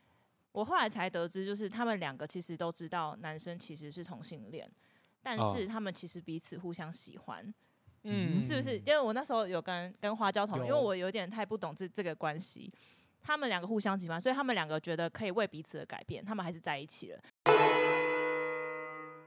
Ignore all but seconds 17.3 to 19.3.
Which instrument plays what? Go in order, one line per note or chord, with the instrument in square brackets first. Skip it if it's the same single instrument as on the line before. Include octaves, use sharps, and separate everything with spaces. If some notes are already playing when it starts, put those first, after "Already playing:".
[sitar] D#3 B4 [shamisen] F4 A4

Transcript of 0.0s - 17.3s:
我后来才得知，就是他们两个其实都知道男生其实是同性恋，但哦是他们其实彼此互相喜欢，嗯是不是？因为我那时候有跟跟花椒讨论，因为我有点太不懂这这个关系。他们两个互相喜欢，所以他们两个觉得可以为彼此而改变，他们还是在一起了。